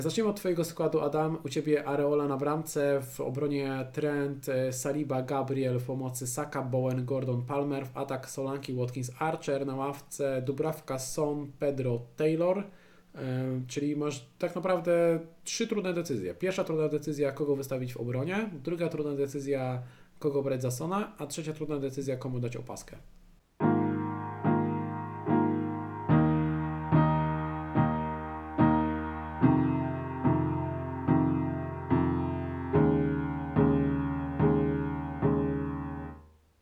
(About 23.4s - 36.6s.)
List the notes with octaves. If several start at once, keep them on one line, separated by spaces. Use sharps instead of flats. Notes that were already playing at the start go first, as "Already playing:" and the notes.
G#2 D#3 A#3 F4
G#2 D#3 A#3 F4
G#2 D#3 A#3 F4
D#2 D#3 A#3 D#4
D#2 D#3 A#3 D#4
D#2 D#3 A#3 D#4
D#2 D#3 A#3 D#4
F2 C3 D#3
F2 C3 D#3
F2 C3 D#3
F2 C3 D#3
D#2 C#3 G#3
D#2 C#3 G#3
D#2 C#3 G#3
D#2 C#3 G#3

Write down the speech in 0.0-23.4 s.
Zacznijmy od Twojego składu, Adam. U Ciebie Areola na bramce, w obronie Trent, e, Saliba, Gabriel, w pomocy Saka, Bowen, Gordon, Palmer, w atak Solanki, Watkins, Archer, na ławce Dubrawka, Son, Pedro, Taylor. Czyli masz tak naprawdę trzy trudne decyzje. Pierwsza trudna decyzja, kogo wystawić w obronie, druga trudna decyzja, kogo brać za Sona, a trzecia trudna decyzja, komu dać opaskę.